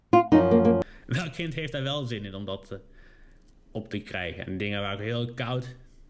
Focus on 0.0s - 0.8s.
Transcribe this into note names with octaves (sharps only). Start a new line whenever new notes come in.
F4
F#2 F3 D#4
A#3
A#3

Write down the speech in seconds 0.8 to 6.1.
welk kind heeft daar wel zin in om dat uh, op te krijgen? En dingen waren ook heel koud.